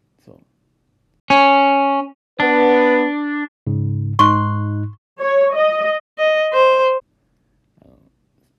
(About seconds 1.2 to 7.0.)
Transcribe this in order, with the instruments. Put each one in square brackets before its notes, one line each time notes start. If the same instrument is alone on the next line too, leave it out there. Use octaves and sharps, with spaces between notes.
[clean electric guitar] C#4
[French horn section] B3 B4 [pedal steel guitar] D4
[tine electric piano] G#2 C#3
[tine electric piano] G#2 D#4 F#6 [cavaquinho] C6 [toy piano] C#6
[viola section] C#5
D#5
[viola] D#5
C5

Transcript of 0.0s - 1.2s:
そう